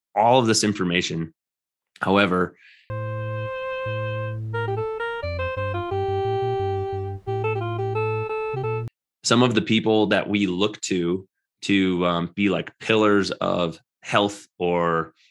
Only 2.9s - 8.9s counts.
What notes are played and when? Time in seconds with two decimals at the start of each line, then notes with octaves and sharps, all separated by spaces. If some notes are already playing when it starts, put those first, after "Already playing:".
Already playing: A2 C5
3.86 A2
4.54 A#4
4.68 G4
4.77 A4
5.00 A#4
5.23 F2 D5
5.39 C5
5.56 G2 C5
5.74 F4
5.91 G2 G4
6.08 G2
6.24 A2
6.42 A#2
6.59 G2
6.92 G2
7.27 A2 G4
7.44 A4
7.55 G4
7.61 F4
7.78 G4
7.95 A4
8.29 A4
8.53 C3 G4
8.63 A#2 A4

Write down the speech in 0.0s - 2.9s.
all of this information. However